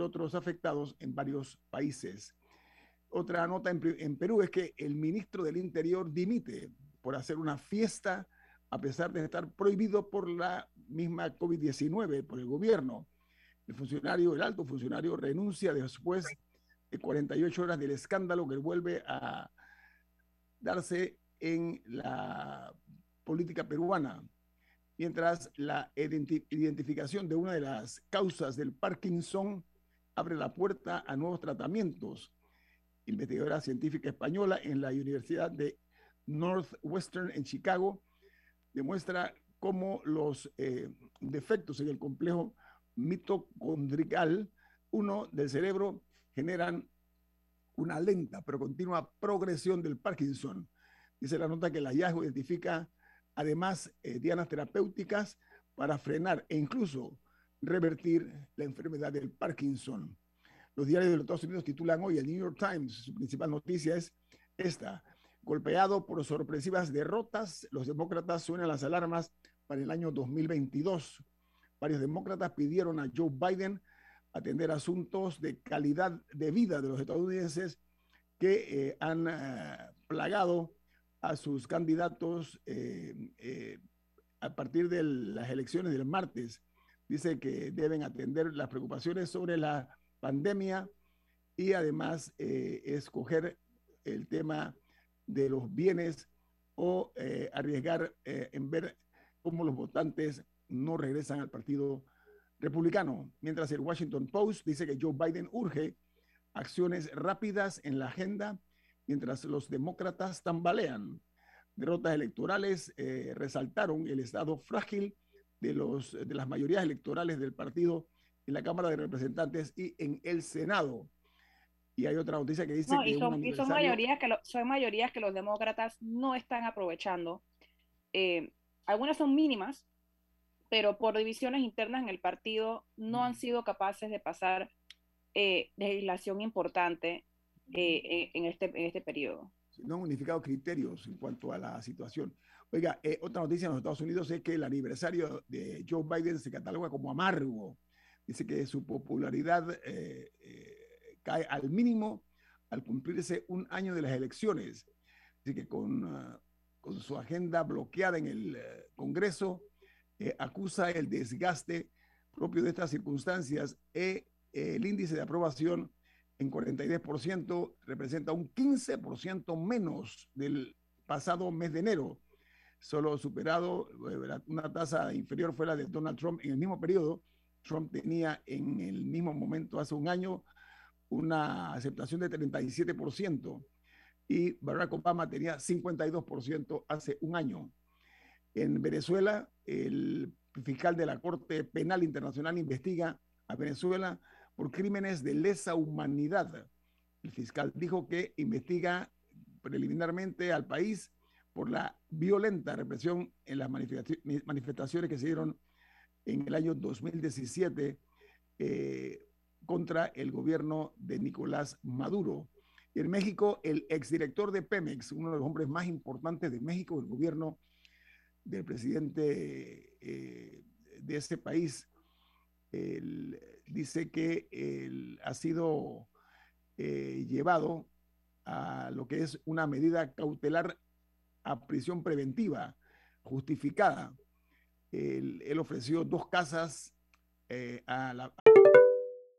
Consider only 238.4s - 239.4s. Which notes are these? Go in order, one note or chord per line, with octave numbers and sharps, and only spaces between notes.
A4
G4
D5
B4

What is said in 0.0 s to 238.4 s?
otros afectados en varios países. Otra nota en, Perú es que el ministro del Interior dimite por hacer una fiesta a pesar de estar prohibido por la misma COVID-19, por el gobierno. El funcionario, el alto funcionario, renuncia después 48 horas del escándalo que vuelve a darse en la política peruana, mientras la identificación de una de las causas del Parkinson abre la puerta a nuevos tratamientos. Investigadora científica española en la Universidad de Northwestern en Chicago demuestra cómo los eh, defectos en el complejo mitocondrial, uno del cerebro, generan una lenta pero continua progresión del Parkinson. Dice la nota que el hallazgo identifica además eh, dianas terapéuticas para frenar e incluso revertir la enfermedad del Parkinson. Los diarios de los Estados Unidos titulan hoy, el New York Times, su principal noticia es esta. Golpeado por sorpresivas derrotas, los demócratas suenan las alarmas para el año 2022. Varios demócratas pidieron a Joe Biden atender asuntos de calidad de vida de los estadounidenses que eh, han eh, plagado a sus candidatos eh, a partir de las elecciones del martes. Dice que deben atender las preocupaciones sobre la pandemia y además escoger el tema de los bienes o arriesgar en ver cómo los votantes no regresan al partido republicano, mientras el Washington Post dice que Joe Biden urge acciones rápidas en la agenda, mientras los demócratas tambalean. Derrotas electorales eh, resaltaron el estado frágil de, los, de las mayorías electorales del partido en la Cámara de Representantes y en el Senado. Y hay otra noticia que dice que y son, y son mayorías que son mayorías que los demócratas no están aprovechando. Eh, algunas son mínimas, pero por divisiones internas en el partido no han sido capaces de pasar eh, legislación importante eh, en, este, en este periodo. No han unificado criterios en cuanto a la situación. Oiga, eh, otra noticia en los Estados Unidos es que el aniversario de Joe Biden se cataloga como amargo. Dice que su popularidad cae al mínimo al cumplirse un año de las elecciones. Así que con, ah, con su agenda bloqueada en el Congreso, acusa el desgaste propio de estas circunstancias e el índice de aprobación en 43% representa un 15% menos del pasado mes de enero, solo superado, eh, una tasa inferior fue la de Donald Trump en el mismo periodo. Trump tenía en el mismo momento, hace un año, una aceptación de 37% y Barack Obama tenía 52% hace un año. En Venezuela, el fiscal de la Corte Penal Internacional investiga a Venezuela por crímenes de lesa humanidad. El fiscal dijo que investiga preliminarmente al país por la violenta represión en las manifestaciones que se dieron en el año 2017 eh, contra el gobierno de Nicolás Maduro. Y en México, el exdirector de Pemex, uno de los hombres más importantes de México, el gobierno del presidente eh, de ese país, dice que él ha sido eh, llevado a lo que es una medida cautelar a prisión preventiva justificada. Él, ofreció dos casas eh, a, la,